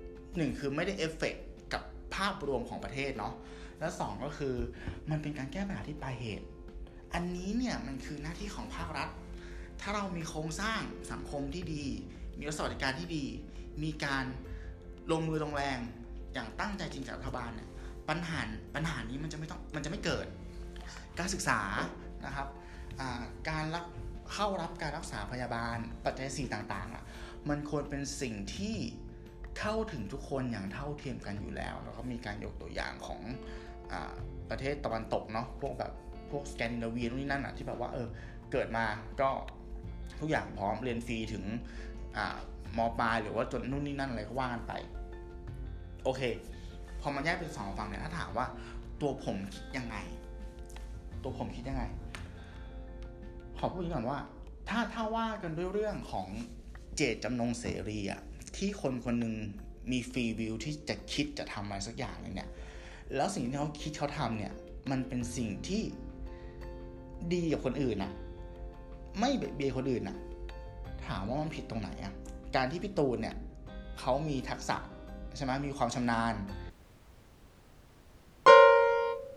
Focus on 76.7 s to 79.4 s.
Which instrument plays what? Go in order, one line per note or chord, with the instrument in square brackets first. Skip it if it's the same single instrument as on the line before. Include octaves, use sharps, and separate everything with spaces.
[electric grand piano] A#4 C6 [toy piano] C5 C#5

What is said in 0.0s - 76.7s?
หนึ่งคือไม่ได้เอฟเฟกกับภาพรวมของประเทศเนาะแล้วสองก็คือมันเป็นการแก้ปัญหาที่ปลายเหตุอันนี้เนี่ยมันคือหน้าที่ของภาครัฐถ้าเรามีโครงสร้างสังคมที่ดีมีสวัสดิการที่ดีมีการลงมือลงแรงอย่างตั้งใจจริงจากรัฐบาลเนี่ยปัญหาปัญหานี้มันจะไม่ต้องมันจะไม่เกิดการศึกษานะครับการรับเข้ารับการรักษาพยาบาล ปัจจัยสี่ต่างๆอะมันควรเป็นสิ่งที่เข้าถึงทุกคนอย่างเท่าเทียมกันอยู่แล้วแล้วก็มีการยกตัวอย่างของอประเทศตะวันตกเนาะพวกแบบพวกสแกนดิเนเวียนู่นนี่นั่นอะที่แบบว่าเออเกิดมาก็ทุกอย่างพร้อมเรียนฟรีถึงมปลายหรือว่าจนนู่นนี่นั่นอะไรก็ว่ากันไปโอเคพอมาแยกเป็นสองฝั่งเนี่ยถ้าถามว่าตัวผมคิดยังไงตัวผมคิดยังไงขอพูดก่อนว่าถ้าถ้าว่ากันด้วยเรื่องของเจตจำนงเสรีอะที่คนคนหนึ่งมีฟรีวิวที่จะคิดจะทำอะไรสักอย่างเลยเนี่ยแล้วสิ่งที่เขาคิดเขาทำเนี่ยมันเป็นสิ่งที่ดีกับคนอื่นอะไม่เบียดคนอื่นอะถามว่ามันผิดตรงไหนอะการที่พี่ตูนเนี่ยเขามีทักษะใช่ไหมมีความชำนาญ